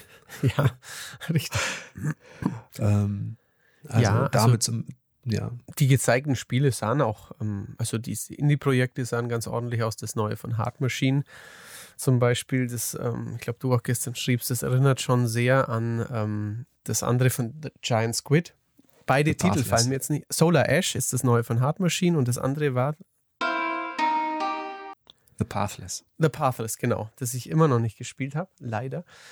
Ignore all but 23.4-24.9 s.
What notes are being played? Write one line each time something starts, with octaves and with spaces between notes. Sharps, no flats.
E4 C5 F5
D#4
G4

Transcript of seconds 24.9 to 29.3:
The Pathless. The Pathless, genau, das ich immer noch nicht gespielt habe, leider.